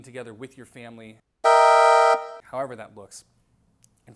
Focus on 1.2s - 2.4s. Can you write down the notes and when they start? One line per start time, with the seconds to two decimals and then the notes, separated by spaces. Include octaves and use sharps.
1.45 A#4 D#5 E5 G5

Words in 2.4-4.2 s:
however that looks, and